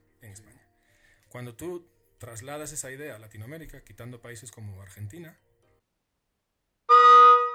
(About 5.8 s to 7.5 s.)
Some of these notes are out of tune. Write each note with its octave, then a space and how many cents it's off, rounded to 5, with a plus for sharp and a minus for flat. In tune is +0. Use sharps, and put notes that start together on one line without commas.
B4 -40 D#6 +0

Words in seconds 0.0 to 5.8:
en España. Cuando tú trasladas esa idea a Latinoamérica, quitando países como Argentina